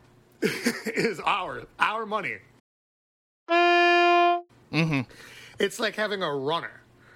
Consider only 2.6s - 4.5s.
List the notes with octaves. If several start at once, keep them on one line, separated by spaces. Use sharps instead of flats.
F4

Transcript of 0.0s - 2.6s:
is our our money.